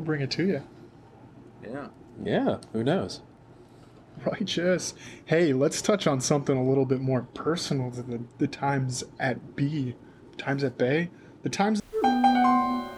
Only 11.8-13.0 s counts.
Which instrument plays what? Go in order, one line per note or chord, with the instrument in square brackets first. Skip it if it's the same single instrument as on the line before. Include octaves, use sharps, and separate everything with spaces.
[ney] A4
[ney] B3 [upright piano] G5
[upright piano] G5
F#5
C6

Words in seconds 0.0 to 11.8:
bring it to you. Yeah. Yeah, who knows? Righteous. Hey, let's touch on something a little bit more personal to the, the times at B, times at Bay, the times